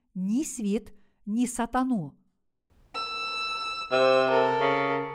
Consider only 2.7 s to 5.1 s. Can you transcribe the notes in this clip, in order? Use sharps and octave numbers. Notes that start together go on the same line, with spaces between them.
E6
C3 C5 E6
A4 A#4
C#3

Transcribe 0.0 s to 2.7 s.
ні світ, ні сатану.